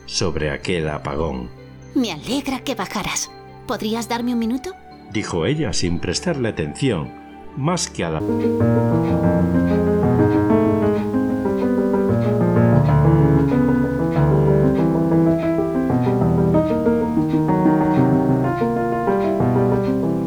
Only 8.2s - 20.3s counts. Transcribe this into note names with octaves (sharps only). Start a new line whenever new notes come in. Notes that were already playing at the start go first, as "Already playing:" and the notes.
Already playing: G#2
A#3
A#3
A#2
A#3
E3
F2
F2
F2
C4
G#3
G#3
B2
G#2
G#2
A3
G#2
G#3
G#3
C4
C4
G3
B3
G3
G3
A#2
G#3
F3
A#2
D2
D2
E3
C#3
C#3
B3
B3
B3
E3
D2
G3
G3
C4
E3
E3
E3
E4
E4
G4
C4
B2
G3
E2
G3
D#4
A#3
A#3
A#3
D#3
D#3
F#3
D#3
F#3
C3
C3
C3
F4
A#3
F4
F4
G3
E4
B2
G3
G3
C4
E3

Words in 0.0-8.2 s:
sobre aquel apagón. Me alegra que bajaras. ¿Podrías darme un minuto? dijo ella sin prestarle atención, más que a la